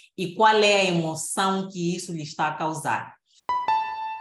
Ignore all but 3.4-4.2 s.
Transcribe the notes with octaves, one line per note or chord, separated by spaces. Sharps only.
B5
A5